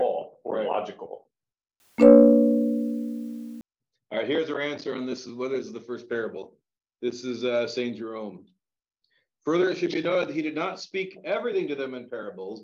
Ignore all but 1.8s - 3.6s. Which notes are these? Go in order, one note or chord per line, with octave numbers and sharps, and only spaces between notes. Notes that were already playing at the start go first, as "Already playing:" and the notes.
A#3 D4 B4 C#5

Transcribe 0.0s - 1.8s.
all or right. logical.